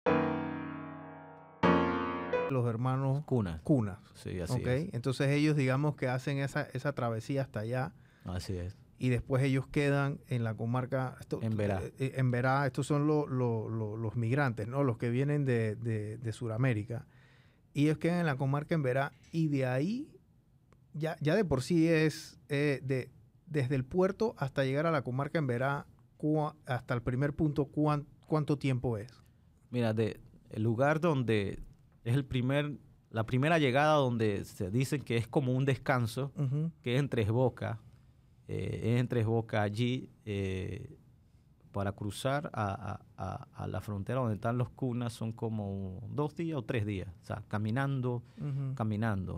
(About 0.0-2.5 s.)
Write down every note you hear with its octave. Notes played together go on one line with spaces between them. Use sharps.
F#2 D#3 A#3 B4
F2 F3 A#3 C#4
B4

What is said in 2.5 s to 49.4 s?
los hermanos Cunas. Cunas. Sí, así es. Entonces ellos digamos que hacen esa, esa travesía hasta allá. Así es y después ellos quedan en la comarca. en Verá. Eh, eh, en Verá, estos son los migrantes, ¿no? Los que vienen de, de, Sudamérica. Y ellos quedan en la comarca en Verá y de ahí, ya, ya de por sí es eh, de, desde el puerto hasta llegar a la comarca en Verá, hasta el primer punto, ¿cuánto tiempo es? Mira, de, el lugar donde es el primer, la primera llegada donde se dice que es como un descanso, que es en Tres Bocas, eh, es entre Boca allí eh, para cruzar a, la frontera donde están los cunas son como dos días o tres días, o sea, caminando, caminando,